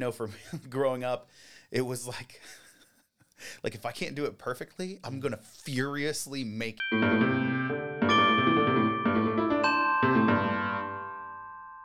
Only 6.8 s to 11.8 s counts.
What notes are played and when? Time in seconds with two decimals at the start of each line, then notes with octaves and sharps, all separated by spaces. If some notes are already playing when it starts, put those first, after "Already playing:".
Already playing: G6 D7 G7
6.92 A2
7.02 G2
7.11 A2
7.21 C3
7.69 D3
8.02 G2
8.08 A2 D6 A6 D7 G7
8.18 G2
8.28 A2
8.38 C3
8.47 E3
8.57 D3
8.67 C3
8.76 A2
9.06 G2
9.15 A2
9.26 A3
9.37 E4
9.50 D4
9.64 A5 C6 G6 E7
10.02 C3
10.15 A2
10.28 G2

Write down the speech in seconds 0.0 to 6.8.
know for growing up, it was like. Like if I can't do it perfectly, I'm mm. gonna furiously make